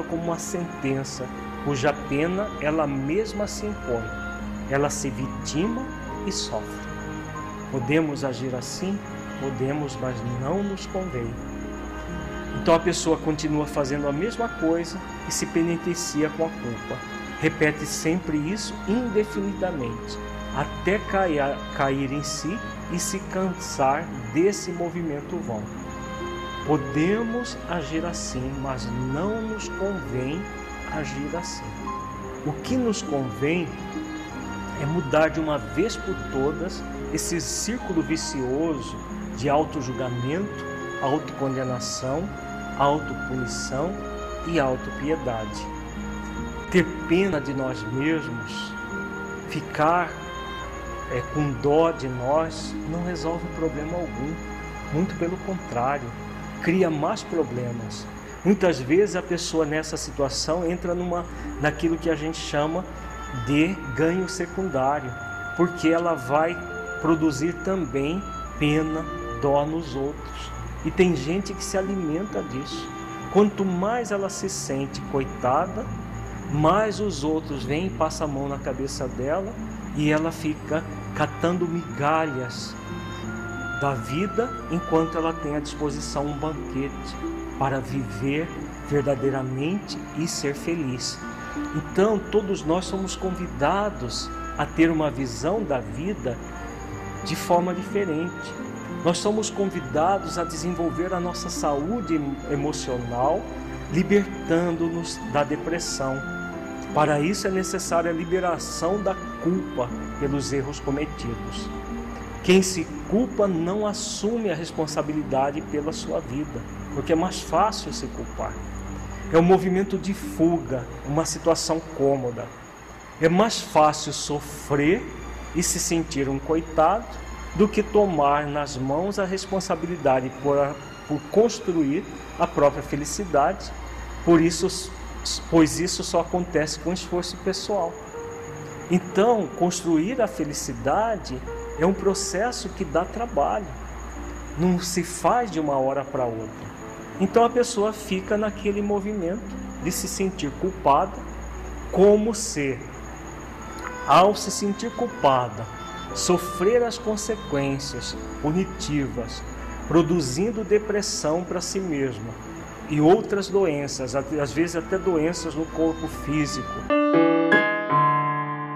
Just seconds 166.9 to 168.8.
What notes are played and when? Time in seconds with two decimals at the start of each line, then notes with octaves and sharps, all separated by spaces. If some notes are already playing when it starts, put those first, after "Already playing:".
Already playing: D4
167.13 E3
167.52 G#3 G#6
167.90 D3